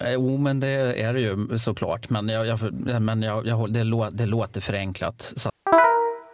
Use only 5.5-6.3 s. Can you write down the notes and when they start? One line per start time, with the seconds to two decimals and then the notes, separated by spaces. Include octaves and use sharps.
5.67 G4
5.72 E4
5.78 B4
5.84 A#4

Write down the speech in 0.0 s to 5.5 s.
Eh, Jo, men det är det ju såklart. Men, jag, jag, men jag, jag, det, lå, det låter förenklat. Så